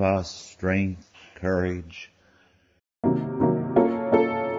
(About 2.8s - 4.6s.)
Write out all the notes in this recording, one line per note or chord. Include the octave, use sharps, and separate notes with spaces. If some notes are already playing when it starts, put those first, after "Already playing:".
C3 D#3 F#3 A#3
C3 D#3 F#3 A#3
A#3 C#4 F4 A4
A#3 C#4 F4 A4